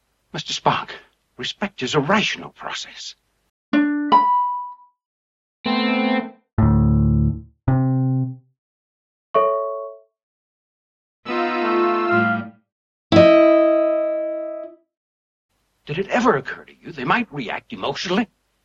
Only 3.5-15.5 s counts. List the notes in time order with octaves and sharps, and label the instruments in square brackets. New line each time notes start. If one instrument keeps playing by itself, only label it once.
[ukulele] D4
B5
[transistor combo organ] A3 B3 [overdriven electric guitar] C4
[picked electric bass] D2 A2
C3
[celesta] A4 C#5 E5 C#6
[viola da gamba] B3 D#4 [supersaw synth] F4 E6
[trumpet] A3
[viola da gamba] A2 G3 [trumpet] F5
[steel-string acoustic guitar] E4 D#5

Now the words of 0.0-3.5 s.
Mr. Spock, respect is a rational process.